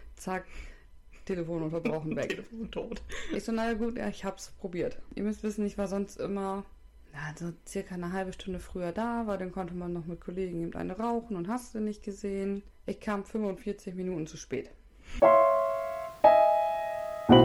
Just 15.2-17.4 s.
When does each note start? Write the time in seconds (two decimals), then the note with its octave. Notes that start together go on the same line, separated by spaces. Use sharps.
15.22 C#5 E5 F5 C6
16.24 D#5 E5 G#5
17.29 B1 A2 F#4 C5 B5 F#7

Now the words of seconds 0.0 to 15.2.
Zack, Telefon unterbrochen, weg. Telefon tot. Ich so, naja gut, ja, ich hab's probiert. Ihr müsst wissen, ich war sonst immer, na, so circa eine halbe Stunde früher da, weil dann konnte man noch mit Kollegen eben eine rauchen und hast du nicht gesehen. Ich kam 45 Minuten zu spät.